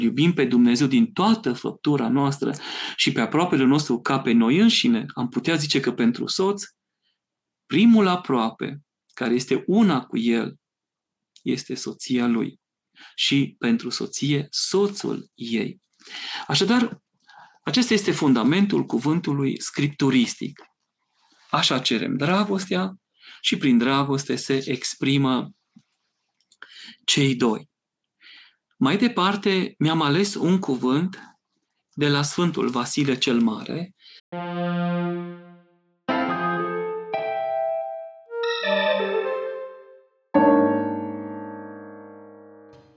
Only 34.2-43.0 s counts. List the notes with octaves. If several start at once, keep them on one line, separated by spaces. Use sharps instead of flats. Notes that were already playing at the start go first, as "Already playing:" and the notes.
F3
C4 E4 A4 F5
F3 G#4 D#6 G6
A4
E5 G5
A#4
E6 A#6
G3 D5 D#5 A5
C5
G4 A4
C5
G#2 A#3 D4 C#5 A5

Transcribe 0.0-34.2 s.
iubim pe Dumnezeu din toată făptura noastră și pe aproapele nostru ca pe noi înșine, am putea zice că pentru soț, primul aproape, care este una cu el, este soția lui. Și pentru soție, soțul ei. Așadar, acesta este fundamentul cuvântului scripturistic. Așa cerem dragostea și prin dragoste se exprimă cei doi. Mai departe, mi-am ales un cuvânt de la Sfântul Vasile cel Mare,